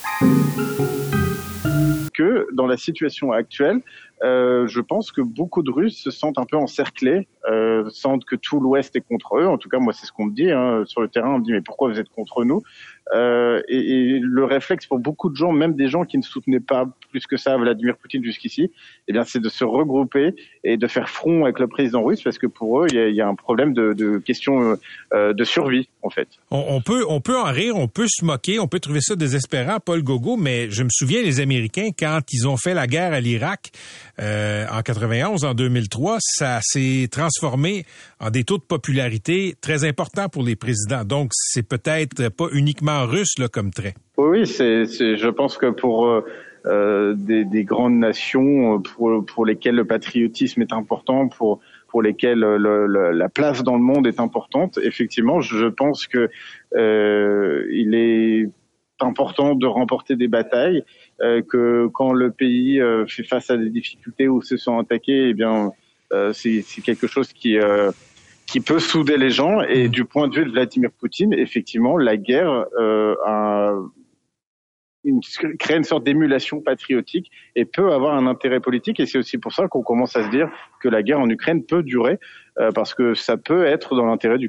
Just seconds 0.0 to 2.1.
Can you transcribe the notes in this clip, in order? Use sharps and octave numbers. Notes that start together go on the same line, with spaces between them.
G#5 A5 C6 D#6 A#6 D7
D3 F#3 G#3 A#3 C4 G4
G#4 E6 F6
C#3 F#4 G#4
F2 G#3 G4 D#6 G6 B6
A#1 D3 D#4 E5 F6